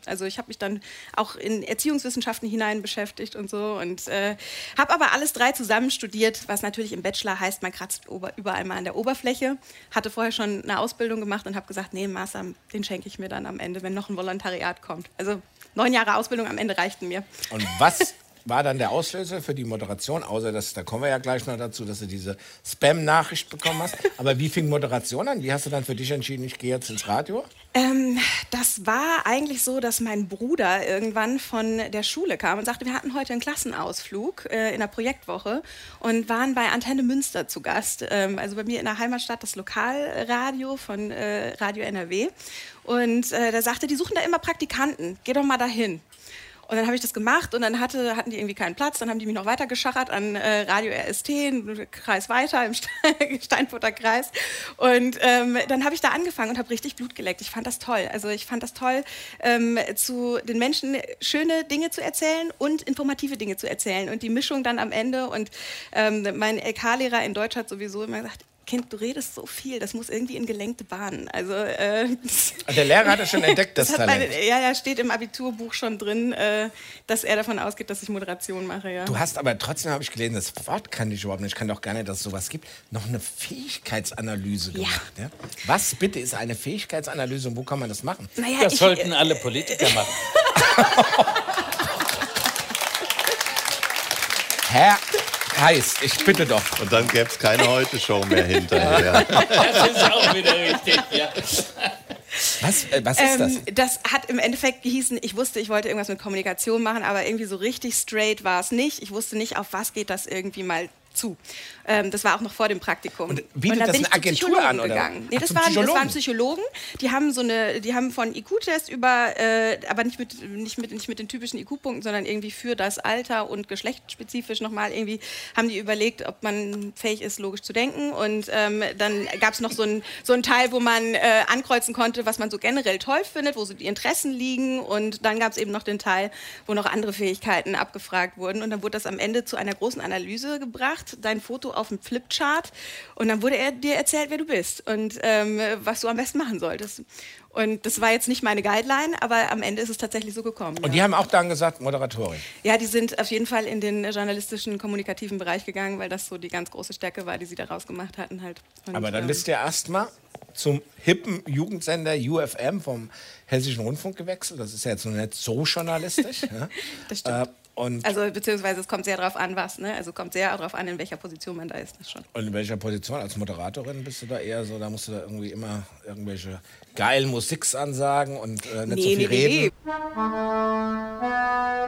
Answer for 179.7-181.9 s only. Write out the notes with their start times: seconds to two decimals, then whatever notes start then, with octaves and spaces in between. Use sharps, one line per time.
179.86 D#4
180.16 A3
180.31 A3
181.21 B3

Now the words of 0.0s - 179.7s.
Also ich habe mich dann auch in Erziehungswissenschaften hinein beschäftigt und so und äh, habe aber alles drei zusammen studiert, was natürlich im Bachelor heißt, man kratzt überall mal an der Oberfläche. Hatte vorher schon eine Ausbildung gemacht und habe gesagt, nee, Master, den schenke ich mir dann am Ende, wenn noch ein Volontariat kommt. Also neun Jahre Ausbildung am Ende reichten mir. Und was war dann der Auslöser für die Moderation, außer dass, da kommen wir ja gleich noch dazu, dass du diese Spam-Nachricht bekommen hast. Aber wie fing Moderation an? Wie hast du dann für dich entschieden, ich gehe jetzt ins Radio? Ähm, das war eigentlich so, dass mein Bruder irgendwann von der Schule kam und sagte, wir hatten heute einen Klassenausflug äh, in der Projektwoche und waren bei Antenne Münster zu Gast. Ähm, also bei mir in der Heimatstadt das Lokalradio von äh, Radio NRW. Und äh, da sagte, die suchen da immer Praktikanten. Geh doch mal dahin. Und dann habe ich das gemacht und dann hatte, hatten die irgendwie keinen Platz. Dann haben die mich noch weiter geschachert an äh, Radio RST, Kreis weiter im Ste Steinfurter Kreis. Und ähm, dann habe ich da angefangen und habe richtig Blut geleckt. Ich fand das toll. Also ich fand das toll, ähm, zu den Menschen schöne Dinge zu erzählen und informative Dinge zu erzählen. Und die Mischung dann am Ende. Und ähm, mein LK-Lehrer in Deutsch hat sowieso immer gesagt, Kind, du redest so viel, das muss irgendwie in gelenkte Bahnen. Also äh, Der Lehrer hatte schon entdeckt, das, das hat Talent. meine, ja, ja, steht im Abiturbuch schon drin, äh, dass er davon ausgeht, dass ich Moderation mache, ja. Du hast aber trotzdem, habe ich gelesen, das Wort kann ich überhaupt nicht, ich kann doch gar nicht, dass es sowas gibt, noch eine Fähigkeitsanalyse gemacht. Ja. Was bitte ist eine Fähigkeitsanalyse und wo kann man das machen? naja, Das ich, sollten alle Politiker machen. Herr heißt, ich bitte doch. Und dann gäbe es keine Heute-Show mehr hinterher. Das ist auch wieder richtig. Ja. Was, äh, was ist das? ähm, das hat im Endeffekt gehießen, ich wusste, ich wollte irgendwas mit Kommunikation machen, aber irgendwie so richtig straight war es nicht. Ich wusste nicht, auf was geht das irgendwie mal zu. Ähm, das war auch noch vor dem Praktikum. Und bietet dann das bin eine Agentur an, oder? Gegangen. Nee, Ach, das, waren, das Psychologen? waren Psychologen. Die haben so eine, die haben von IQ-Test über, äh, aber nicht mit, nicht, mit, nicht mit den typischen IQ-Punkten, sondern irgendwie für das Alter und geschlechtsspezifisch nochmal irgendwie, haben die überlegt, ob man fähig ist, logisch zu denken. Und ähm, dann gab es noch so einen so einen Teil, wo man äh, ankreuzen konnte, was man so generell toll findet, wo so die Interessen liegen. Und dann gab es eben noch den Teil, wo noch andere Fähigkeiten abgefragt wurden. Und dann wurde das am Ende zu einer großen Analyse gebracht, dein Foto auf dem Flipchart. Und dann wurde er dir erzählt, wer du bist und ähm, was du am besten machen solltest. Und das war jetzt nicht meine Guideline, aber am Ende ist es tatsächlich so gekommen. Und ja. die haben auch dann gesagt, Moderatorin. Ja, die sind auf jeden Fall in den journalistischen, kommunikativen Bereich gegangen, weil das so die ganz große Stärke war, die sie daraus gemacht hatten halt. Und, Aber dann ähm, bist du ja erstmal zum hippen Jugendsender UFM vom Hessischen Rundfunk gewechselt. Das ist ja jetzt noch nicht so journalistisch. ja. Das stimmt. Äh, und, Also beziehungsweise es kommt sehr darauf an, was, ne? Also kommt sehr darauf an, in welcher Position man da ist, das schon. und in welcher Position? Als Moderatorin bist du da eher so, da musst du da irgendwie immer irgendwelche geilen Musiks ansagen und äh, nicht so Nee, viel nee, nee, reden.